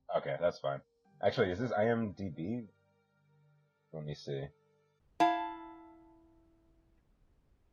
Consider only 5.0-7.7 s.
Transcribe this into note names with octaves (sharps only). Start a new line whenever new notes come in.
E4 F5 A5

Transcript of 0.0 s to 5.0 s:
Okay, that's fine. Actually, is this IMDb? Let me see.